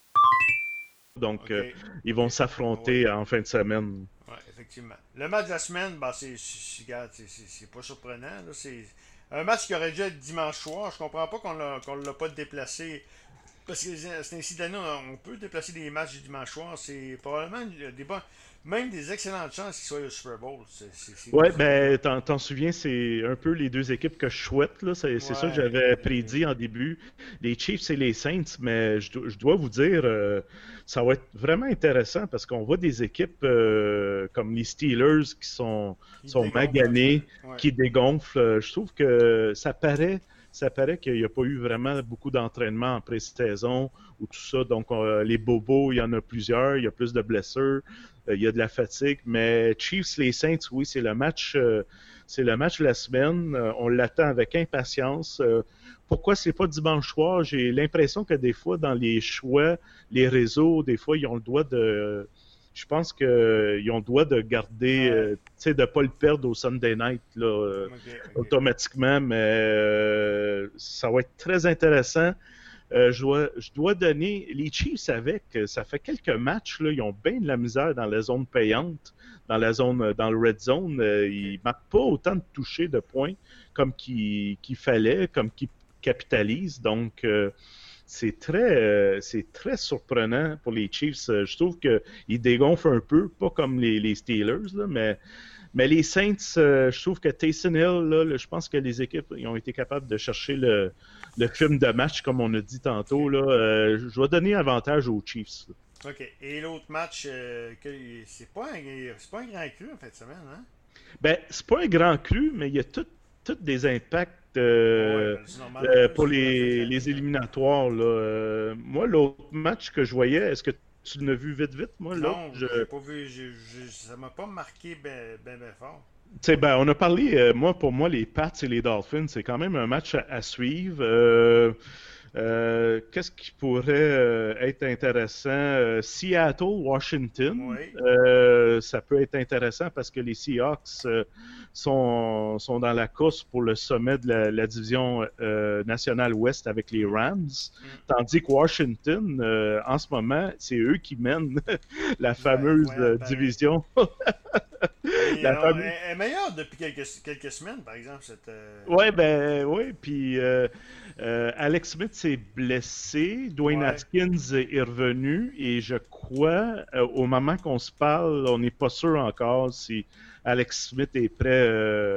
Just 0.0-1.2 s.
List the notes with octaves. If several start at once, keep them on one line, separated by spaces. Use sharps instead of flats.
D6
C6
B6
E7
D7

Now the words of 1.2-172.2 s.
Donc, okay. euh, ils vont s'affronter ouais. en fin de semaine. Oui, effectivement. Le match de la semaine, ben, c'est pas surprenant. C'est un match qui aurait dû être dimanche soir. Je comprends pas qu'on ne l'a pas déplacé. Parce que c'est ainsi d'année, on peut déplacer des matchs du dimanche soir. C'est probablement des bons, même des excellentes chances qu'ils soient au Super Bowl. Oui, ben, t'en souviens, c'est un peu les deux équipes que je souhaite. C'est ouais, ça que j'avais prédit en début. Les Chiefs et les Saints, mais je, je dois vous dire, euh, ça va être vraiment intéressant parce qu'on voit des équipes euh, comme les Steelers qui sont, qui sont maganées, ouais. qui dégonflent. Je trouve que ça paraît ça paraît qu'il n'y a pas eu vraiment beaucoup d'entraînement en pré-saison ou tout ça. Donc, euh, les bobos, il y en a plusieurs, il y a plus de blessures, euh, il y a de la fatigue. Mais Chiefs, les Saints, oui, c'est le match, euh, c'est le match de la semaine. on l'attend avec impatience. pourquoi c'est pas dimanche soir? J'ai l'impression que des fois, dans les choix, les réseaux, des fois, ils ont le droit de je pense qu'ils ont le droit de garder, euh, tu sais, de pas le perdre au Sunday night, là, euh, okay, okay. automatiquement, mais euh, ça va être très intéressant. je, dois, je dois donner les Chiefs avec, ça fait quelques matchs, là, ils ont bien de la misère dans la zone payante, dans la zone, dans le red zone. ils marquent pas autant de touchés de points comme qu'il qu fallait, comme qu'ils capitalisent. Donc, c'est très, euh, c'est très surprenant pour les Chiefs. Euh, Je trouve qu'ils dégonflent un peu, pas comme les, les Steelers, là, mais, mais les Saints, euh, je trouve que Taysom Hill, là, là, je pense que les équipes ils ont été capables de chercher le, le film de match, comme on a dit tantôt. Là. Euh, je vais donner avantage aux Chiefs. OK. Et l'autre match, c'est pas, un, pas un grand cru en fin de semaine, hein? Ben, c'est pas un grand cru, mais il y a tous tout des impacts euh, ouais, euh, pour les, les éliminatoires. Là. Euh, moi, l'autre match que je voyais, est-ce que tu l'as vu vite, vite? Moi, non, je l'ai pas vu. Je, je, ça m'a pas marqué ben, ben, ben fort. T'sais, ben, on a parlé, moi, pour moi, les Pats et les Dolphins, c'est quand même un match à, à suivre. Euh, euh, Qu'est-ce qui pourrait euh, être intéressant? Euh, Seattle, Washington. Oui. ça peut être intéressant parce que les Seahawks sont, sont dans la course pour le sommet de la, la division nationale ouest avec les Rams. Mm. Tandis que Washington, en ce moment, c'est eux qui mènent la fameuse ouais, ouais, division. la alors, fameuse... Elle est meilleure depuis quelques, quelques semaines, par exemple. Cette, euh... Ouais, ben, oui. Puis euh, euh, Alex Smith s'est blessé. Dwayne ouais. Atkins est revenu. Et je crois, au moment qu'on se parle, on n'est pas sûr encore si Alex Smith est prêt